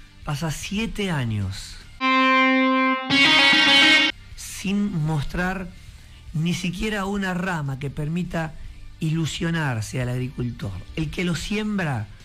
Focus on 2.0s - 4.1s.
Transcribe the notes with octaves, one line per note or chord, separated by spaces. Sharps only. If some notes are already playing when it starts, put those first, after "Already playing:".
Already playing: C4
C#4
D#4
C#4
D#4
C#4
D#4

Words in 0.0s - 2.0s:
pasa siete años